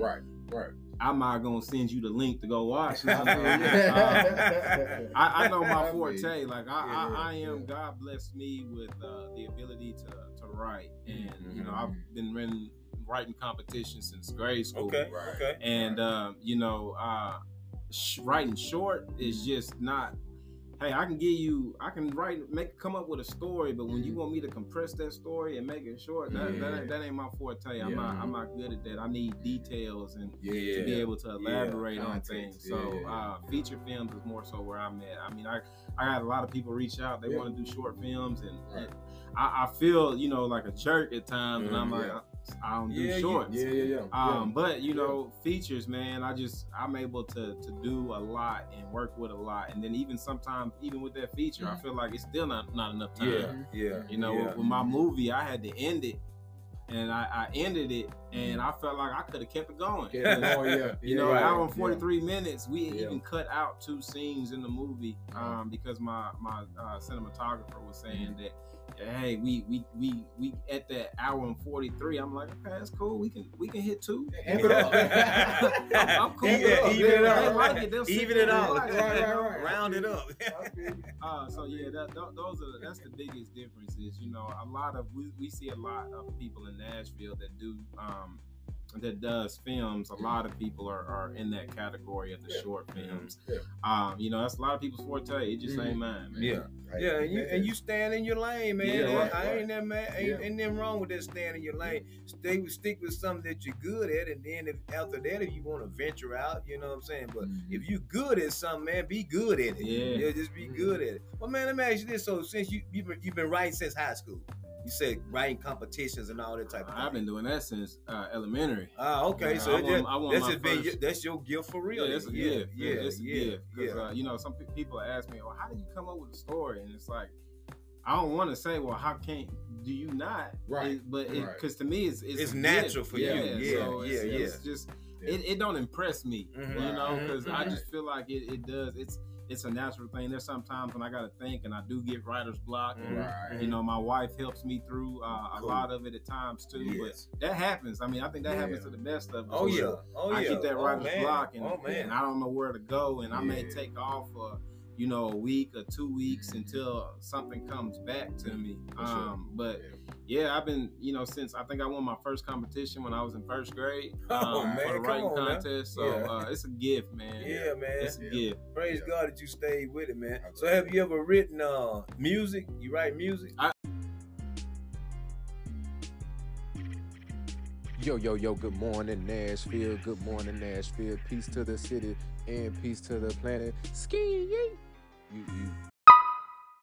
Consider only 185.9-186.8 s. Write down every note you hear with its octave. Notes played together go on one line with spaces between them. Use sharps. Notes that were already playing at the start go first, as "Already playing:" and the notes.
B5 D#6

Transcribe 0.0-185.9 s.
Right. Right. I'm not gonna send you the link to go watch it. I feel you. Um, I, I know my I feel you. forte. Like I, Yeah, I, I am. yeah. God bless me with uh, the ability to to write, and you know. I've been running writing competitions since grade school. Okay. Right. Okay. And um, you know, uh, sh- writing short is just not. Hey, I can give you, I can write, make, come up with a story, but when you Mhm. want me to compress that story and make it short, that, that, Yeah. ain't, that ain't my forte. I'm not, I'm not good at that. I need details and Yeah. to be able to elaborate on things. So yeah, yeah. uh, feature films is more so where I'm at. I mean, I I got a lot of people reach out. They Yeah. want to do short films, and, Right. and I, I feel you know like a jerk at times, and I'm Mhm. like, Yeah. I don't do Yeah, you- shorts. Yeah. Yeah. Yeah. Um, but you Yeah. know, features, man, I just I'm able to to do a lot and work with a lot, and then even sometimes, even with that feature, I Mhm. feel like it's still not not enough time. Yeah. Yeah. You know, Yeah. with, with my movie, I had to end it and I, I ended it, and I felt like I could have kept it going. Yeah, oh, yeah. You know, right. hour and 43 minutes. We Yeah. even cut out two scenes in the movie Uh-huh. um, because my my uh, cinematographer was saying that, hey, we we we we at that hour and 43. I'm like, okay, that's cool. We can we can hit two. Yeah. It up. I'm, I'm cool. Even- with it. even it They like it. They'll sit Even it and out. it. Right, right, right. Round it up. Uh, so yeah, that, tho- those are the, that's the biggest differences. You know, a lot of we, we see a lot of people in Nashville that do um that does films. A lot of people are, are in that category of the Yeah. short films. Yeah. Um, you know, that's a lot of people's forte. It just ain't mine, man. Yeah. Right. Yeah, and you and you stand in your lane, man. Yeah, right, I right. ain't that man. Ain't, Yeah. ain't nothing wrong with that. Stand in your lane. Stay with stick with something that you're good at, and then if after that, if you want to venture out, you know what I'm saying. But Mhm. if you're good at something, man, be good at it. Yeah. just be Mhm. good at it. Well, man, let me ask you this: so since you you've been, you've been writing since high school, you said writing competitions and all that type of. I've been doing that since uh, elementary. Ah, okay. Yeah, so I it want- just- want that's just been your, that's your gift for real. Yeah, yeah, gift. Yeah, it's a yeah, gift. 'Cause, yeah. uh, you know, some people ask me, "Well, how do you come up with a story?" And it's like, I don't want to say, "Well, how can do you not?" Right, It- but right. because to me, it's it's, It's natural gift. for you. Yeah, so it's, yeah, It's just Yeah. it, it don't impress me, Mhm. you know, because I Mhm. just feel like it, it does. It's it's a natural thing. There's sometimes when I got to think, and I do get writer's block, and Right. you know, my wife helps me through uh, a Cool. lot of it at times too. Yes. But that happens. I mean, I think that Yeah. happens to the best of us. Oh yeah. Oh yeah. I keep that oh, writer's man. block, and, oh and I don't know where to go, and I may take off you know a week or two weeks Mhm. until something comes back to me. Sure. Um, but Yeah. yeah, I've been you know since I think I won my first competition when I was in first grade Oh, um, man, for the writing on now. contest. So Yeah. uh, it's a gift, man. yeah, man. It's a Yeah. gift. Praise Yeah. God that you stayed with it, man. So have you ever written uh music? You write music? Yo, yo, yo, good morning, Nashville. Good morning, Nashville. Peace to the city and peace to the planet. Ski You,